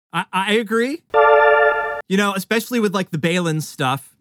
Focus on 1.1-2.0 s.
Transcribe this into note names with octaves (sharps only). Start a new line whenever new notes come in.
A4 D5 F5 A5